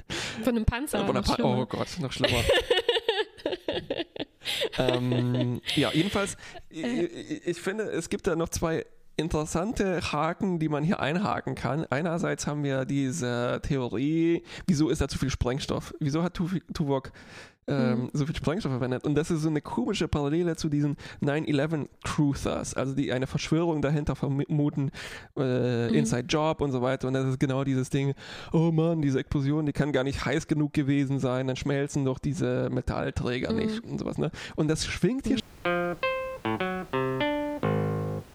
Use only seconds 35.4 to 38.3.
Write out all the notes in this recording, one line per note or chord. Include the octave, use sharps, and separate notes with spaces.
F3
C5
A2
F#3
C3
D4
G#1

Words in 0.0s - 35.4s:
Von einem Panzer. Ja, von einem pa oh Gott, noch schlimmer. ähm, ja, jedenfalls, ich, ich finde, es gibt da noch zwei interessante Haken, die man hier einhaken kann. Einerseits haben wir diese Theorie, wieso ist da zu viel Sprengstoff? Wieso hat Tuvok ähm, mhm. so viel Sprengstoff verwendet. Und das ist so eine komische Parallele zu diesen 9-11 Truthers, also die eine Verschwörung dahinter vermuten, äh, mhm. Inside Job und so weiter. Und das ist genau dieses Ding, oh Mann, diese Explosion, die kann gar nicht heiß genug gewesen sein, dann schmelzen doch diese Metallträger mhm. nicht und sowas. Ne? Und das schwingt hier mhm.